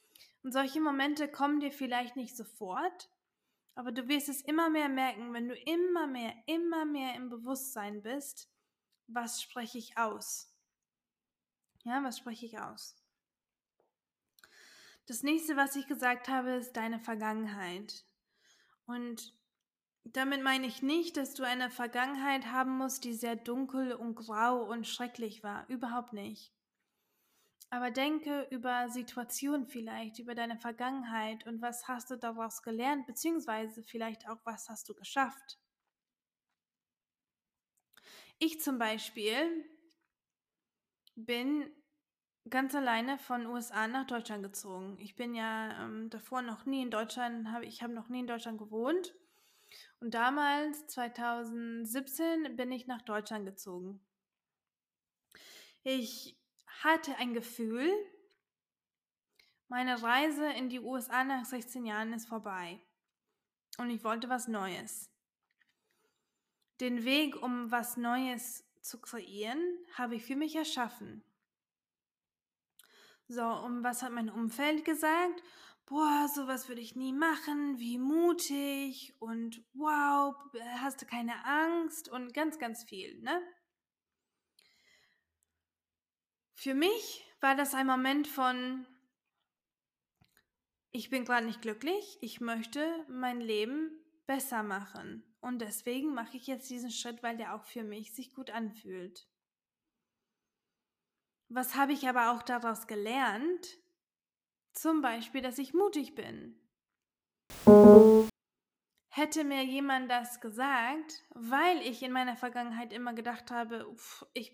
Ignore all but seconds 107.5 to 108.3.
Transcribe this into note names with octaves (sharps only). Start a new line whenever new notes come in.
G#3
G#3
A3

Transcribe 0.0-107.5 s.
Und solche Momente kommen dir vielleicht nicht sofort, aber du wirst es immer mehr merken, wenn du immer mehr, immer mehr im Bewusstsein bist, was spreche ich aus? Ja, was spreche ich aus? Das nächste, was ich gesagt habe, ist deine Vergangenheit. Und damit meine ich nicht, dass du eine Vergangenheit haben musst, die sehr dunkel und grau und schrecklich war. Überhaupt nicht. Aber denke über Situationen vielleicht, über deine Vergangenheit und was hast du daraus gelernt, beziehungsweise vielleicht auch, was hast du geschafft. Ich zum Beispiel bin ganz alleine von USA nach Deutschland gezogen. Ich bin ja ähm, davor noch nie in Deutschland, hab, ich habe noch nie in Deutschland gewohnt. Und damals, 2017, bin ich nach Deutschland gezogen. Ich hatte ein Gefühl, meine Reise in die USA nach 16 Jahren ist vorbei. Und ich wollte was Neues. Den Weg, um was Neues zu kreieren, habe ich für mich erschaffen. So, und was hat mein Umfeld gesagt? Boah, sowas würde ich nie machen, wie mutig und wow, hast du keine Angst und ganz, ganz viel, ne? Für mich war das ein Moment von, ich bin gerade nicht glücklich, ich möchte mein Leben besser machen. Und deswegen mache ich jetzt diesen Schritt, weil der auch für mich sich gut anfühlt. Was habe ich aber auch daraus gelernt? Zum Beispiel, dass ich mutig bin.